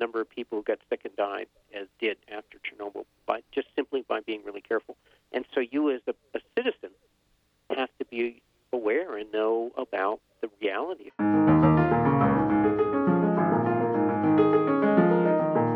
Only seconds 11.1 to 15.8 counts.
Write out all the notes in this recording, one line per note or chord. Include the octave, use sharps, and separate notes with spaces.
G#2
D#3
D#2
D#2
F4
A#2
C#3
C#2
G#2
G#2
G#4
G#4
C#4
F3
G#3
G#1
A#2
F4
A#3
G#2
G#2
D#3
G#4
G#4
C#4
G#3
F3
A#4
D#4
D#3
A#2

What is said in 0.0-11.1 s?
number of people who got sick and died as did after Chernobyl, by just simply by being really careful. And so you, as a, a citizen, have to be aware and know about the reality